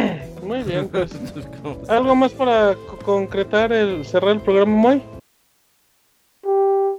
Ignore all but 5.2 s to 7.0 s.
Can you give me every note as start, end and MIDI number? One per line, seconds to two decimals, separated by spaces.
6.46 6.94 67